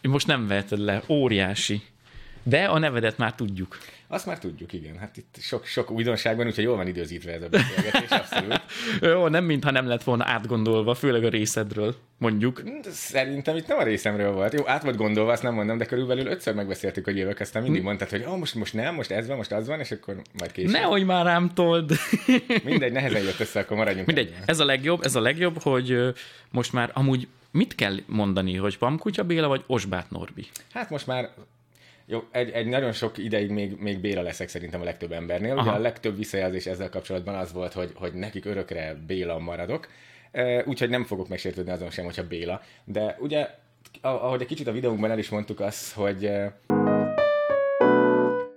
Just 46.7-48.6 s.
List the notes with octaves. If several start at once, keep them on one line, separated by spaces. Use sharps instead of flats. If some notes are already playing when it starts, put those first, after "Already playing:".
Already playing: G#2 D#3 G#3 B3
D#5
D5
C#5
B2 F#3 A3 D4 B4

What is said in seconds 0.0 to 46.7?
Most nem veheted le, óriási. De a nevedet már tudjuk. Azt már tudjuk, igen. Hát itt sok, sok újdonság van, úgyhogy jól van időzítve ez a beszélgetés, abszolút. Jó, nem mintha nem lett volna átgondolva, főleg a részedről, mondjuk. De Szerintem itt nem a részemről volt. Jó, át volt gondolva, azt nem mondom, de körülbelül ötször megbeszéltük, hogy jövök, aztán mindig mondtad, hogy oh, most, most nem, most ez van, most az van, és akkor majd később. Nehogy már rám told. Mindegy, nehezen jött össze, akkor maradjunk. Mindegy, ennyiben. ez a legjobb, ez a legjobb, hogy most már amúgy mit kell mondani, hogy Pamkutya Béla vagy Osbát Norbi? Hát most már jó, egy, egy nagyon sok ideig még, még Béla leszek szerintem a legtöbb embernél. Ugye Aha. a legtöbb visszajelzés ezzel kapcsolatban az volt, hogy, hogy nekik örökre Béla maradok, úgyhogy nem fogok megsértődni azon sem, hogyha Béla. De ugye, ah- ahogy egy kicsit a videónkban el is mondtuk azt, hogy